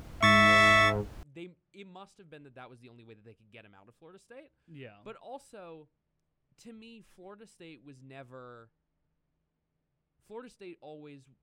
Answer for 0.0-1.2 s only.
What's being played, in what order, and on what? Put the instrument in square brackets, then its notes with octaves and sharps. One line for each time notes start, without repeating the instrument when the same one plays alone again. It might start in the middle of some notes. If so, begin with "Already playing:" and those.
[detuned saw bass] G#2 [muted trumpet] E5 [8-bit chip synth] C#6 A6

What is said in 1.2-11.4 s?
They it must have been that that was the only way that they could get him out of Florida State. Yeah. But also, to me, Florida State was never. Florida State always